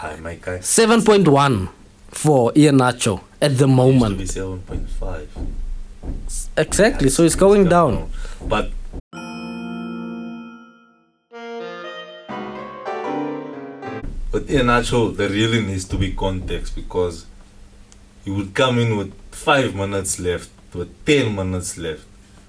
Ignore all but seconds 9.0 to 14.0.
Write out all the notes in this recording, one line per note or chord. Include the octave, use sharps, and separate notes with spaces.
E2 F3 A#3 A5 E6 F6 D#7
A#3
F3
D#5
C#2 D#4 F#4 B4 B5
C5 C#5
F#4 G4 A4 D5 E5 G5
D3 C4 D4 A#4 B4
C#3
A2 C4 G4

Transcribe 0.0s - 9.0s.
my guy. 7.1 for Iheanacho at the moment. be seven point five. Exactly. So it's going down. But